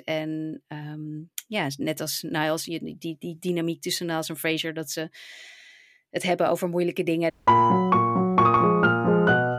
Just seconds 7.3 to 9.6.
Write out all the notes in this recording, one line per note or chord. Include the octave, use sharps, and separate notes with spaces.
A#2 B5
F#3
A#2 C#6
F#3
A#2 C#6
D#6
C#6
F3 G#3
A#2 F6
F3 G#3
B2 F#6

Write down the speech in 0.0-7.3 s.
En ehm, ja, net als Niles, die, die, die dynamiek tussen Niles en Fraser, dat ze het hebben over moeilijke dingen.